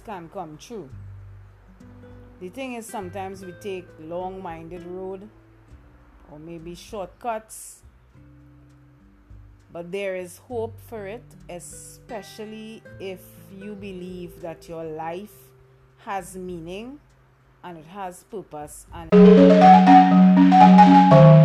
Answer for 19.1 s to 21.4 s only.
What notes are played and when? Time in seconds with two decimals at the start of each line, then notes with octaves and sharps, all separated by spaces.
19.12 F#3 G#4
19.25 A4
19.37 C#4 C#5
19.50 D#5
19.61 F#3 F#5
19.73 G#5
19.87 C#4 F#5
20.11 F#3
20.37 C#4
20.52 F#5
20.61 F#3 G#5
20.78 G#5
20.86 C#4
20.94 G#5
21.11 D#3 E5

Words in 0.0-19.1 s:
can come true. The thing is, sometimes we take long minded road or maybe shortcuts, but there is hope for it, especially if you believe that your life has meaning and it has purpose and